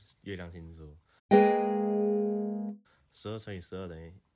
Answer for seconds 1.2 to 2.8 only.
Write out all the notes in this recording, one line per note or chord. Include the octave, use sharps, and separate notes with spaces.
G#3 A#3 G#4 B4 D#5 G5